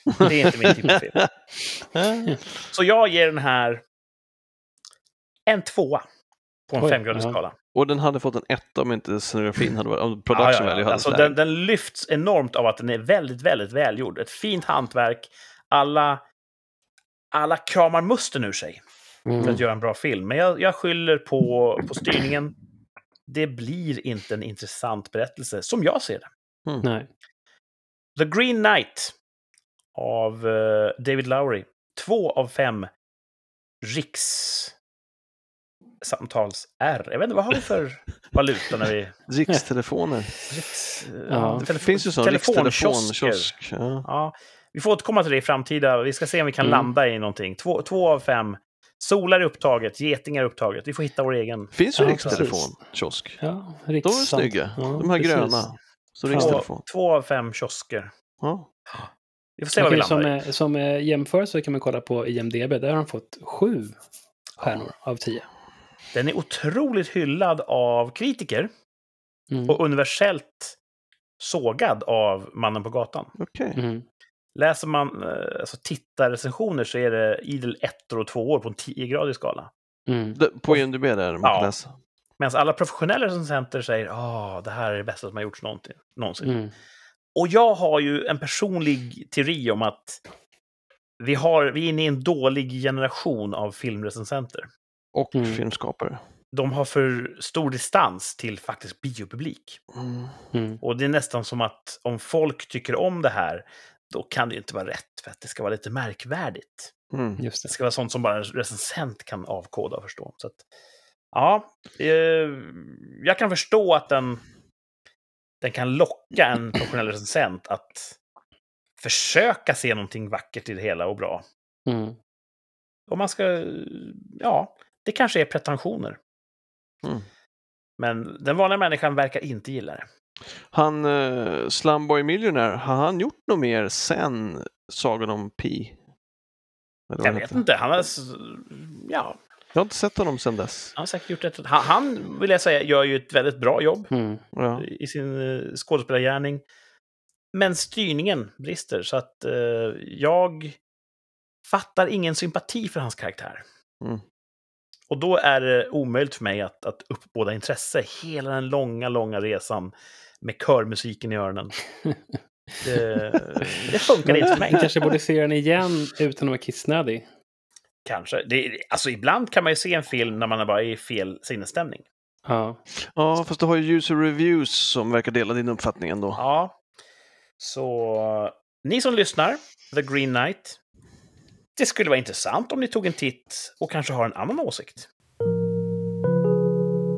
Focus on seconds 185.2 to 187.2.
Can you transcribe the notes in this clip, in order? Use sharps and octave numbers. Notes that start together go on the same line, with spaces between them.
A2 A#4
F3
C#3 F3 B4
G#4